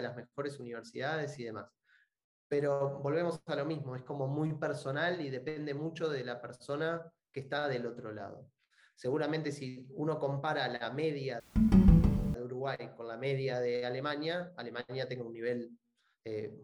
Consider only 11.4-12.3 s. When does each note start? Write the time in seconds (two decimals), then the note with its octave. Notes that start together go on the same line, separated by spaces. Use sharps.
11.56 A3
11.72 F#3
11.88 E3
12.04 D3